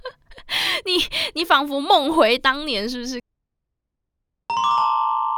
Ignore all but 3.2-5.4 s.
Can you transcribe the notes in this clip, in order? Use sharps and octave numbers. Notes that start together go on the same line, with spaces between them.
A#5
C6
D6
A#5
A5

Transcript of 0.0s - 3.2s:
你你仿佛梦回当年，是不是？